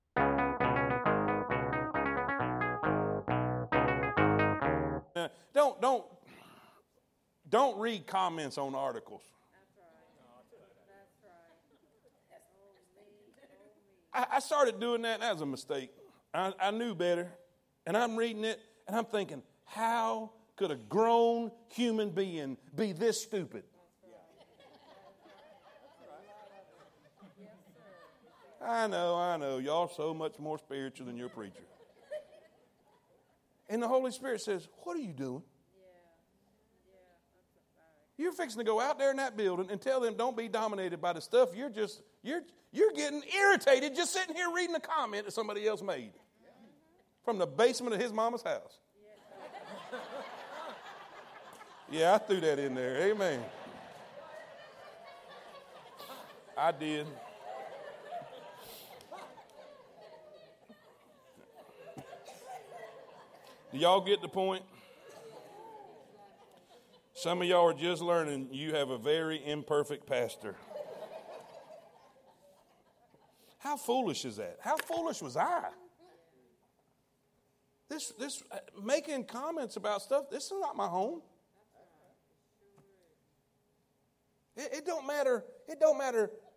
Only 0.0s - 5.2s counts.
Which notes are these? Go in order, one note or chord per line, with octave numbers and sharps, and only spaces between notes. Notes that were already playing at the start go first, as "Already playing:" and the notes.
C#2 C#3 B3
B3
C#2 B2 B3
C#4
B3
G#1 G#2 D#3 G#3
B3
C#2 B2 F#4
D#4
C#2 C#3 D#4
C#4
B3
C#4
B1 B2
G#4
G#1 G#2 D#3
B1 B2
C#2 B2 D#4
F#4
G#4
G#1 G#2 D#3 F#4
D#4
D#2 C#3